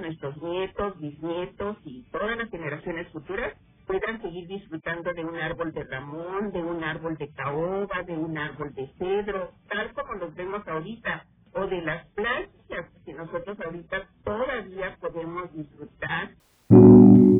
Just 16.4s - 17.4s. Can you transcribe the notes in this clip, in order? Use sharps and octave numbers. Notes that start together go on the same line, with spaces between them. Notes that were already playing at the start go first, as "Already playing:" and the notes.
A#2 G3 B3 D4 F#4